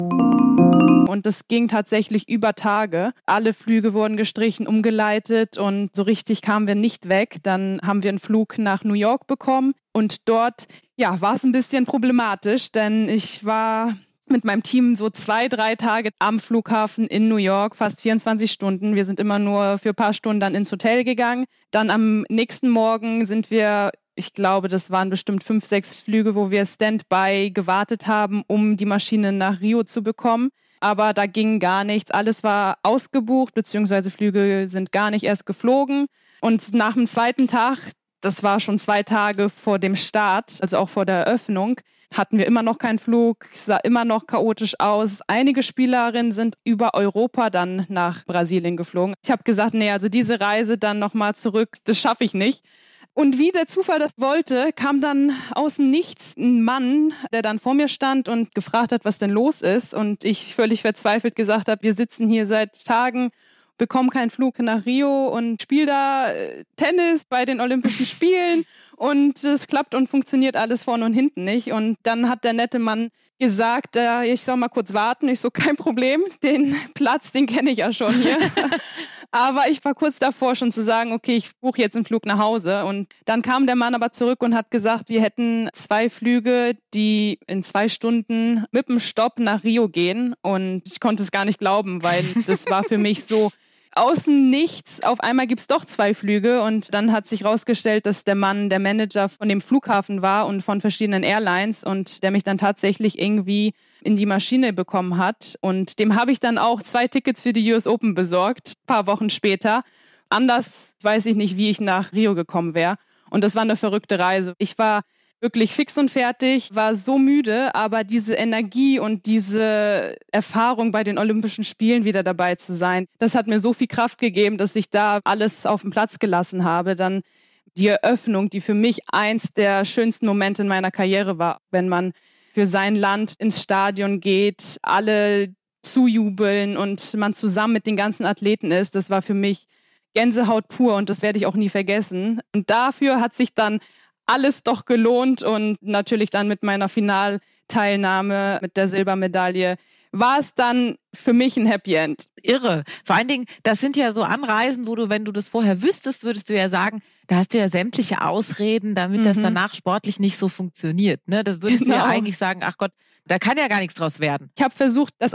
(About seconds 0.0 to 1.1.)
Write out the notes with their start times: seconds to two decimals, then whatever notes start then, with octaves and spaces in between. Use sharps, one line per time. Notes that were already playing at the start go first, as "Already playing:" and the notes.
Already playing: F3
0.11 C4
0.19 A#3 D4
0.32 D4
0.38 C4
0.58 F3 C4
0.73 D#4
0.80 D4
0.88 C4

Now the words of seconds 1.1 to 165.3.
und es ging tatsächlich über Tage. Alle Flüge wurden gestrichen, umgeleitet und so richtig kamen wir nicht weg. Dann haben wir einen Flug nach New York bekommen und dort ja, war es ein bisschen problematisch, denn ich war mit meinem Team so zwei, drei Tage am Flughafen in New York, fast 24 Stunden. Wir sind immer nur für ein paar Stunden dann ins Hotel gegangen. Dann am nächsten Morgen sind wir, ich glaube, das waren bestimmt fünf, sechs Flüge, wo wir Standby gewartet haben, um die Maschine nach Rio zu bekommen. Aber da ging gar nichts. Alles war ausgebucht, beziehungsweise Flüge sind gar nicht erst geflogen. Und nach dem zweiten Tag, das war schon zwei Tage vor dem Start, also auch vor der Eröffnung, hatten wir immer noch keinen Flug, sah immer noch chaotisch aus. Einige Spielerinnen sind über Europa dann nach Brasilien geflogen. Ich habe gesagt, nee, also diese Reise dann nochmal zurück, das schaffe ich nicht. Und wie der Zufall das wollte, kam dann aus dem Nichts ein Mann, der dann vor mir stand und gefragt hat, was denn los ist. Und ich völlig verzweifelt gesagt habe, wir sitzen hier seit Tagen, bekommen keinen Flug nach Rio und spiele da äh, Tennis bei den Olympischen Spielen und es klappt und funktioniert alles vorne und hinten nicht. Und dann hat der nette Mann gesagt, äh, ich soll mal kurz warten. Ich so, kein Problem, den Platz, den kenne ich ja schon hier. aber ich war kurz davor schon zu sagen, okay, ich buche jetzt einen Flug nach Hause. Und dann kam der Mann aber zurück und hat gesagt, wir hätten zwei Flüge, die in zwei Stunden mit dem Stopp nach Rio gehen. Und ich konnte es gar nicht glauben, weil das war für mich so außen nichts, auf einmal gibt es doch zwei Flüge und dann hat sich herausgestellt, dass der Mann der Manager von dem Flughafen war und von verschiedenen Airlines und der mich dann tatsächlich irgendwie in die Maschine bekommen hat. Und dem habe ich dann auch zwei Tickets für die US Open besorgt, paar Wochen später. Anders weiß ich nicht, wie ich nach Rio gekommen wäre. Und das war eine verrückte Reise. Ich war wirklich fix und fertig, war so müde, aber diese Energie und diese Erfahrung bei den Olympischen Spielen wieder dabei zu sein, das hat mir so viel Kraft gegeben, dass ich da alles auf den Platz gelassen habe. Dann die Eröffnung, die für mich eins der schönsten Momente in meiner Karriere war, wenn man für sein Land ins Stadion geht, alle zujubeln und man zusammen mit den ganzen Athleten ist, das war für mich Gänsehaut pur und das werde ich auch nie vergessen. Und dafür hat sich dann alles doch gelohnt und natürlich dann mit meiner Finalteilnahme mit der Silbermedaille war es dann für mich ein Happy End. Irre. Vor allen Dingen, das sind ja so Anreisen, wo du, wenn du das vorher wüsstest, würdest du ja sagen, da hast du ja sämtliche Ausreden, damit mhm. das danach sportlich nicht so funktioniert. Ne? Das würdest genau. du ja genau. eigentlich sagen, ach Gott, da kann ja gar nichts draus werden. Ich habe versucht, das